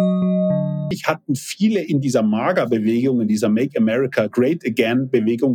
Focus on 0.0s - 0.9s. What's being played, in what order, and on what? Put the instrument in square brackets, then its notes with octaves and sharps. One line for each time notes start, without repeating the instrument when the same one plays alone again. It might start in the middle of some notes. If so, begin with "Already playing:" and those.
Already playing: [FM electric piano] F#3 D#5
F#3
D3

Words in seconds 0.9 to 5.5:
ich, hatten viele in dieser MAGA-Bewegung, in dieser Make America Great Again-Bewegung